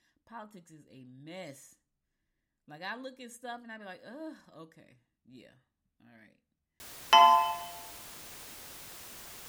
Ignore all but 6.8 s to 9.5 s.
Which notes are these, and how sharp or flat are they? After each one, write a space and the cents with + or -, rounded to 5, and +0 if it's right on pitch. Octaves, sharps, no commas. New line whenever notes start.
F5 -15 A5 +0 C6 -35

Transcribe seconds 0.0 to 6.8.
Politics is a mess. Like I look at stuff and I be like, ugh, okay, yeah, all right.